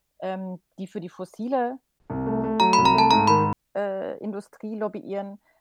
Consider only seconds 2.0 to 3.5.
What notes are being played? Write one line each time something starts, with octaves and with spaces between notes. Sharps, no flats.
C2
A3
A3
F#3 A#5
B5
C2
A#5
A3 A5
G#2 A#5
D#3 B5